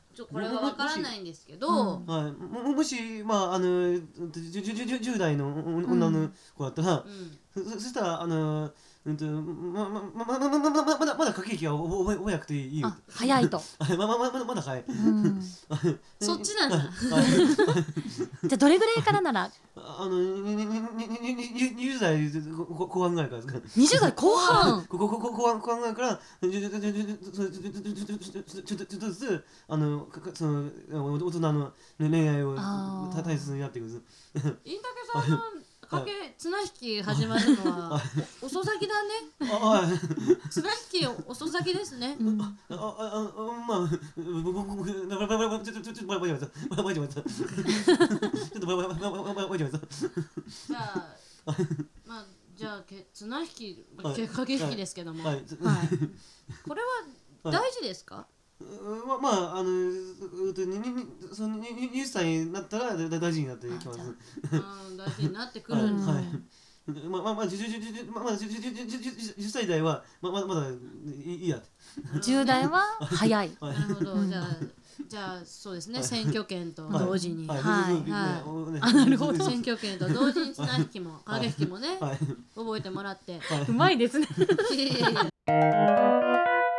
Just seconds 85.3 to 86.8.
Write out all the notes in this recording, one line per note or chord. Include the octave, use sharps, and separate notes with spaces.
D#3 F5
G5
G#3 F5
D5
B3 D#5
F4
F5
B4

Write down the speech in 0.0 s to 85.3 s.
ちょっとこれはわからないんですけど。はい、ももしまああのじゅじゅじゅ10代の女の子だったら、うん。そそしたらあのうんとままままままままだまだ駆け引きは覚え覚えなくていいよ。早いと。はい。ままままだまだはい。うん。そっちなんだ。じゃあどれぐらいからならあの、20代後半ぐらいからですか ?20 代後半 後半ぐらい から、ちょっとずつ、あの、その、大人の恋愛を大切にやっていくんです。インタケさんのかけ綱引き始まるのはお 遅咲きだね。綱引き遅咲きですねあああまあ僕僕僕ばばばばちょちょちょちょばばばばばばばばちょっとばばばばばばばばじゃあまあじゃあけ綱引きはいけ引きですけども、はい。はいこれは大事ですか、ままああのうとににそのにに20歳になったらだ大事になってきます。うん、大事になってくはいるんだ、はい。まあまあまあじゅじゅじゅじゅまあまだじゅじゅじゅじゅじゅじゅ10歳代はままだまだい いいいや。って。10代は 早い。はい。なるほど。じゃあじゃあそうですね。選挙権と同時に、はい。はい。あなるほど。選挙権と同時に綱引きも駆け引きもね、はい。覚えてもらって、うまいですね。